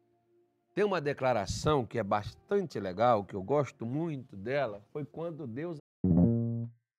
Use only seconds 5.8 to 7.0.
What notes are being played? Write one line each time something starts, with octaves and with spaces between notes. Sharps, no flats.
F#2
E2
F2
A#2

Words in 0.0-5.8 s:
Tem uma declaração que é bastante legal, que eu gosto muito dela, foi quando Deus